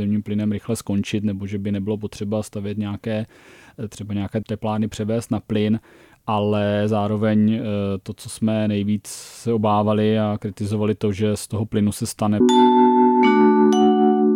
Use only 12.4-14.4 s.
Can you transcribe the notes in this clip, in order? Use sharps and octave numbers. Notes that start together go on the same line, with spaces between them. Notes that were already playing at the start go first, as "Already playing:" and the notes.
Already playing: B3 D4 F#4
A5
A3 D4 F#4
F#5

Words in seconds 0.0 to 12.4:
zemním plynem rychle skončit, nebo že by nebylo potřeba stavět nějaké, eh, třeba nějaké teplárny převést na plyn, ale zároveň eh, to, co jsme nejvíc se obávali a kritizovali to, že z toho plynu se stane